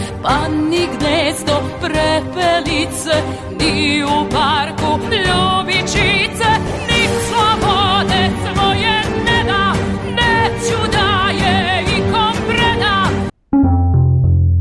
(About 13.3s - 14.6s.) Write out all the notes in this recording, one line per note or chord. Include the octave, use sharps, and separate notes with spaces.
C#4
F2 C4
C3
F2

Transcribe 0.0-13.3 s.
pa ni gnezdo prepelice, ni u parku ljubičice, ni slobode svoje ne dam, neću da je ikom predam,